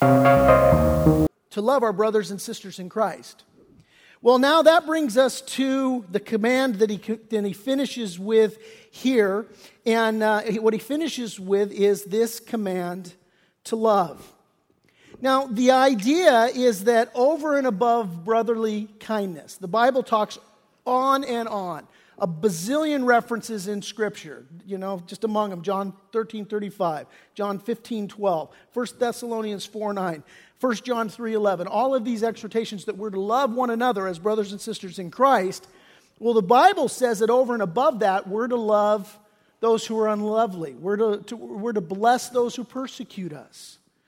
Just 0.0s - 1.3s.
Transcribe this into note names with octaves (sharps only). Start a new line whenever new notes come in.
C3 C#5 F5
C#5 F5
C2
C5 D#5
D#2
D#3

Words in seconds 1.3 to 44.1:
to love our brothers and sisters in Christ. Well, now that brings us to the command that he, then he finishes with here. And uh, what he finishes with is this command to love. Now, the idea is that over and above brotherly kindness, the Bible talks on and on a bazillion references in Scripture, you know, just among them John 13 35, John 15 12, 1 Thessalonians 4 9, 1 John 3 11. All of these exhortations that we're to love one another as brothers and sisters in Christ. Well, the Bible says that over and above that, we're to love those who are unlovely, we're to, to we're to bless those who persecute us.